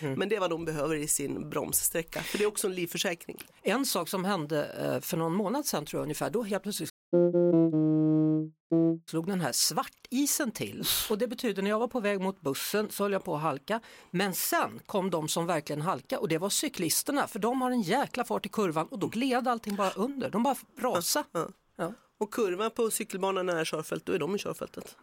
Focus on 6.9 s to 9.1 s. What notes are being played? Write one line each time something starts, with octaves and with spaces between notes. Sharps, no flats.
F3
F3
E3
D#3
E3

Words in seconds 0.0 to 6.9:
Men det är vad de behöver i sin bromssträcka. För det är också en livförsäkring. En sak som hände eh, för någon månad sedan tror jag ungefär, då helt plötsligt